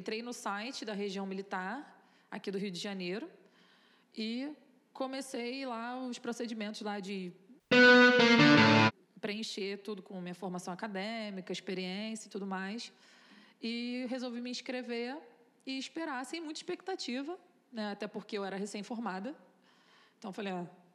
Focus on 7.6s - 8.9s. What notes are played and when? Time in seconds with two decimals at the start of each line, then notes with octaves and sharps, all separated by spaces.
7.72 B3
8.20 A#3
8.39 D3
8.57 A2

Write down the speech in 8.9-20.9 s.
preencher tudo com minha formação acadêmica, experiência e tudo mais. E resolvi me inscrever e esperar, sem muita expectativa, né? até porque eu era recém-formada. Então, falei, ah,